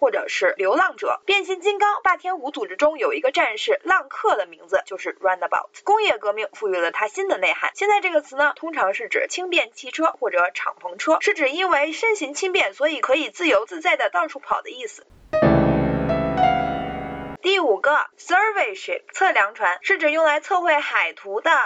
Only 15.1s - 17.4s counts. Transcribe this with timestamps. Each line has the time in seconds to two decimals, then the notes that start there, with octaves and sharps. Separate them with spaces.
15.33 D#5
15.42 C#2 C3 E3 A3 D5
16.09 E5
16.37 F#5
16.43 F5